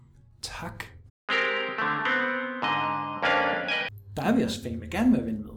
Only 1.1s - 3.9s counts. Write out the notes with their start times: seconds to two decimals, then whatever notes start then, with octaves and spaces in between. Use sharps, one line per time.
1.29 G#3 C4 G4 A#4
1.78 D3 A3
2.05 B3 C4
2.62 G#2 D3 D#5
3.23 F2 A#3 C#4 D4 B4 F5
3.68 B4 D#5 G5 G#5